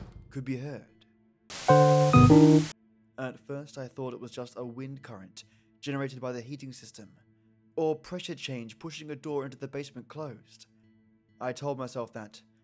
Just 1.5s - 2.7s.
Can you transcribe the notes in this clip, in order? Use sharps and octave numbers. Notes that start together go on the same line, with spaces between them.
D3 C5 F#5
A1 G#2 C3 D#3 B3 D#6
D#3 D4 E4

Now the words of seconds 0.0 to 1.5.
could be heard.